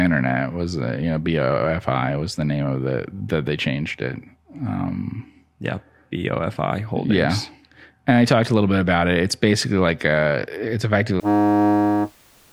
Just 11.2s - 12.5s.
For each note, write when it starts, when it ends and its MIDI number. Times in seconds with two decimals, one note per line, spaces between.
11.24 12.03 44